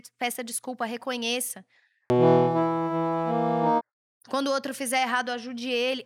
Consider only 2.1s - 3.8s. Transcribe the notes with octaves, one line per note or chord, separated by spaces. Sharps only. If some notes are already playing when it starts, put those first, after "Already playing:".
Already playing: B2
E3
E4
E3
A#3
D#4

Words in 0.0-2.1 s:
peça desculpa, reconheça.